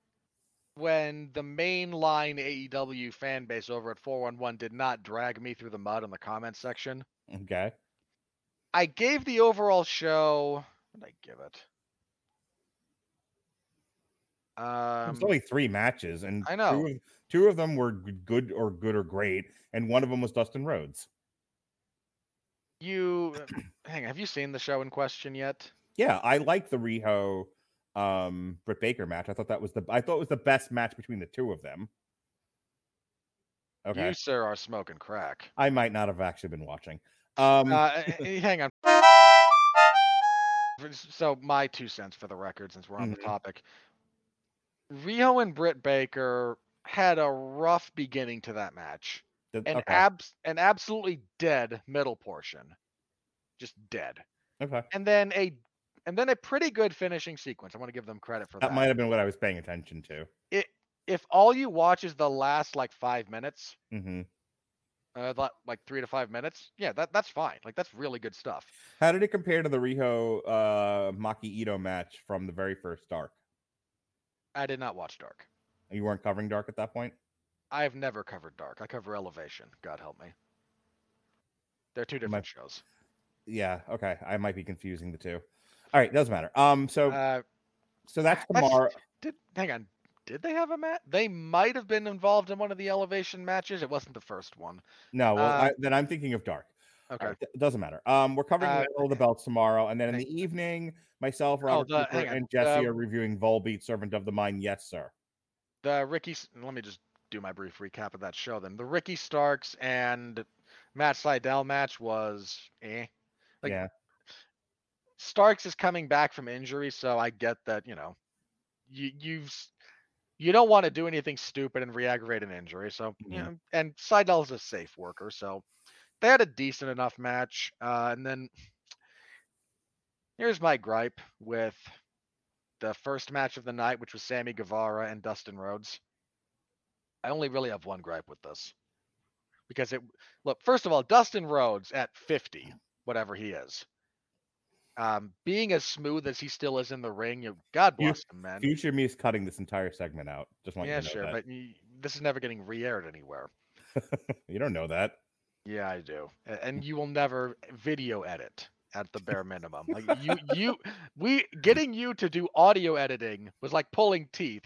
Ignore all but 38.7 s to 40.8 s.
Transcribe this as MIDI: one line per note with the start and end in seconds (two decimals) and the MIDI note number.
38.86 39.00 63
38.86 39.00 65
39.02 39.48 76
39.02 39.48 79
39.02 39.48 83
39.51 39.68 86
39.76 39.87 75
39.76 39.87 77
39.76 39.87 81
39.94 40.17 79
40.21 40.70 80